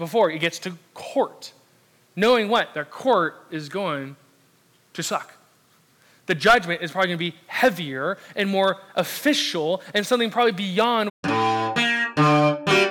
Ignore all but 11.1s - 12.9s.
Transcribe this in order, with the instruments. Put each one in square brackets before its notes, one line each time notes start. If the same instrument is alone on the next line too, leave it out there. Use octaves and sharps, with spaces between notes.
[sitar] F#2 A2
A#3
D3
G3 A#3 F#4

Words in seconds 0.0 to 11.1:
Before it gets to court. Knowing what? Their court is going to suck. The judgment is probably going to be heavier and more official and something probably beyond